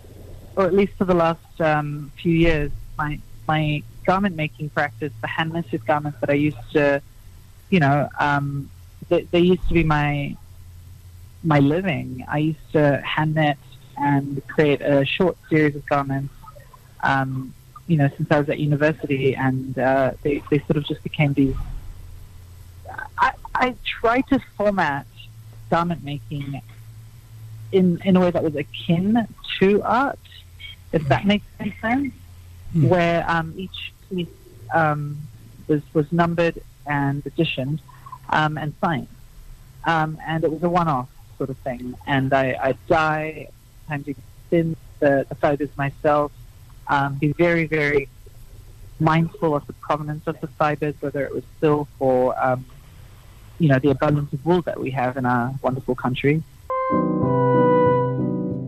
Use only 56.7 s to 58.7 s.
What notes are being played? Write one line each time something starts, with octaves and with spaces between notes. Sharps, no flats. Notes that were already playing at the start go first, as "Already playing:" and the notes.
Already playing: C5
D#3 F#3 B3 D4
C3 B4
D#3 F#3 B3 D4
C3
D#3 F#3 B3 D4
C3